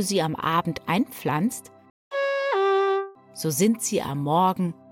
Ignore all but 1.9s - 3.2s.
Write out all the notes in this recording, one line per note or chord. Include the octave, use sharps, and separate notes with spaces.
C#5
G4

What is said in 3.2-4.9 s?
so sind sie am Morgen